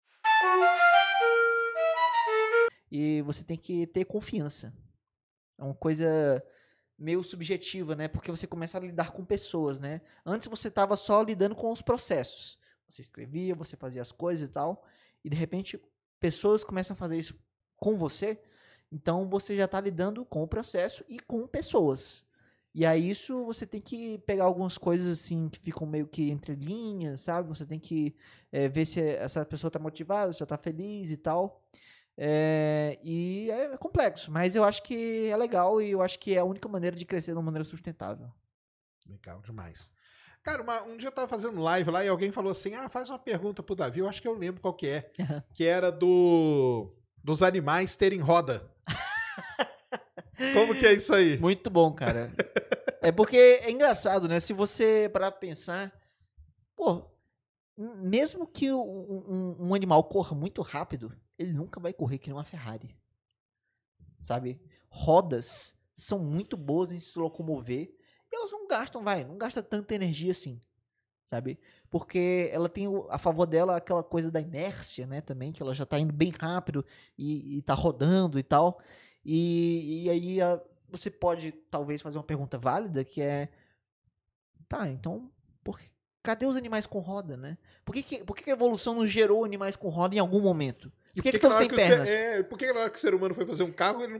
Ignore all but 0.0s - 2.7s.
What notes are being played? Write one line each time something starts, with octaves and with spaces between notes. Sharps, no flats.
A5
F#4
F5
F5
G5
A#4
E5
B5
A#5
A4
A#4